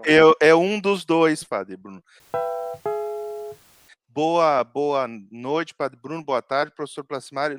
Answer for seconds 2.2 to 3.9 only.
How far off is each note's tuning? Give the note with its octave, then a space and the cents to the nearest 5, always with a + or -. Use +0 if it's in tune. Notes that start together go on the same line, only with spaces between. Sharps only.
B4 +0 E5 +25 G5 +0
G#4 +20 E5 +45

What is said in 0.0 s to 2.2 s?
É, é, é, um dos dois, Padre Bruno.